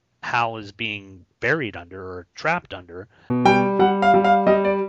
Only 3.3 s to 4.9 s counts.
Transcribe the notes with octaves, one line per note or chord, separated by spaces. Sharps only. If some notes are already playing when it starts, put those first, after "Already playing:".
Already playing: B2
G3 G5
G3 F#5
F5
G3
F5
G3 D#5
D5